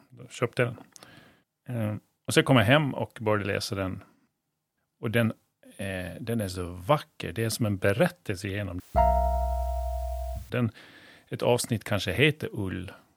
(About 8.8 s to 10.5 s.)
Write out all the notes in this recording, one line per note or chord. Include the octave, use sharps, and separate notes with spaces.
B1 E5 F5 A#5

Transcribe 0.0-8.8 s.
Då köpte jag den. Eh, och så kom jag hem och började läsa den. Och den, eh, den är så vacker. Det är som en berättelse igenom.